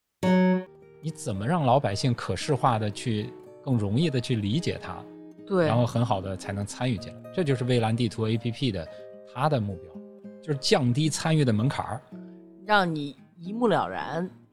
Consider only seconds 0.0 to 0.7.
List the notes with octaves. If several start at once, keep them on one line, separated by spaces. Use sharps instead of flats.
F#3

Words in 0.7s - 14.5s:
你怎么让老百姓可视化的去更容易的去理解它，对，然后很好的才能参与进来？这就是蔚蓝地图 APP 的 它的目标，就是降低参与的门槛儿。让你一目了然，